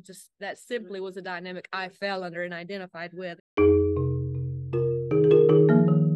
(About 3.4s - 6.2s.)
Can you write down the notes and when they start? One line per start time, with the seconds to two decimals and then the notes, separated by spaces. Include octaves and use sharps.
3.57 F2 D#4 G#4
3.97 C3
4.35 C3
4.73 C3 F4 A#4
5.11 D#3 D#4 G#4
5.24 G#4
5.31 F4 A#4
5.49 D#3 D#4 G#4
5.69 F3 A#3
5.88 D#3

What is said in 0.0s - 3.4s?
just that simply was a dynamic I fell under and identified with.